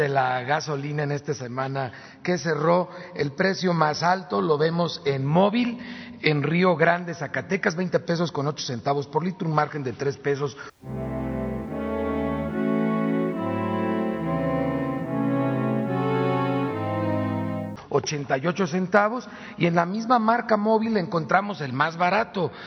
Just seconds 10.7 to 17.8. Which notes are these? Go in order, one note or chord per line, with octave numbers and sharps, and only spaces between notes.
C2 C3 E3 A3
D#2 D#3 A3 C#4
E3 A3 C#4 F#4
G#2 F#3 A3 C4 E4
D#2 C#3 E3 C4
C3 E3 A3 C#4
C3 F#3 C#4 F#4 A4
G#2 E3 C4 D#4